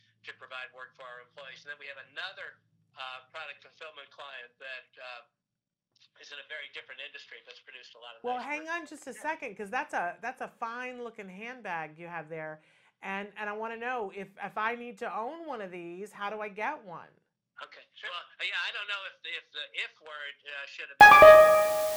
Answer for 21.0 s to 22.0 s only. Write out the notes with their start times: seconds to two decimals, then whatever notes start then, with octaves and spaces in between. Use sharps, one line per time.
21.01 G#5
21.11 D6
21.22 D#5